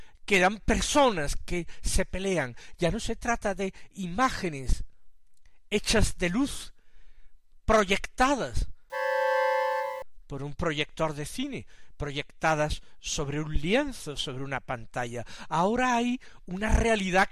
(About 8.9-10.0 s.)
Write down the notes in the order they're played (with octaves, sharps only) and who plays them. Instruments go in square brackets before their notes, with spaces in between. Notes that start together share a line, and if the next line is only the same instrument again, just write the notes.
[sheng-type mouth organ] C5 C#5 A5 B5 C6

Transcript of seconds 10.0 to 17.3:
por un proyector de cine, proyectadas sobre un lienzo, sobre una pantalla. Ahora hay una realidad